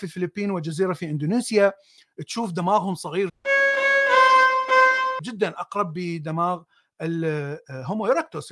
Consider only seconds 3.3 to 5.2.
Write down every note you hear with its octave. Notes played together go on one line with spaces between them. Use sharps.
C#5
C#5
C5
C5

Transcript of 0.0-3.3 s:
الفلبين وجزيرة في إندونيسيا تشوف دماغهم صغير